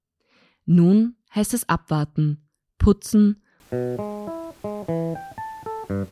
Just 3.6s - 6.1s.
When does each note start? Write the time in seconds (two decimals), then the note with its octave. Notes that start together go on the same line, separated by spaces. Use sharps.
3.72 B2
3.99 G#3
4.27 E4
4.64 G#3
4.88 E3
5.15 G5
5.38 A5
5.66 A4
5.90 G2